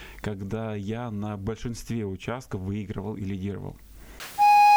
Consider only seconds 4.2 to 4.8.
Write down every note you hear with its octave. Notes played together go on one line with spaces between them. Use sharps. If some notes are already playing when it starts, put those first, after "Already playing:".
G#5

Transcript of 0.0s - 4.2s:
когда я на большинстве участков выигрывал и лидировал.